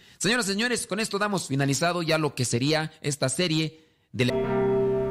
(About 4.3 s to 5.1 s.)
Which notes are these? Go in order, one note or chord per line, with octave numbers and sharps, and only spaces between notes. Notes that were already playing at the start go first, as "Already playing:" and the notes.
Already playing: C3 G3 A#3 E5
C3 G3 A#3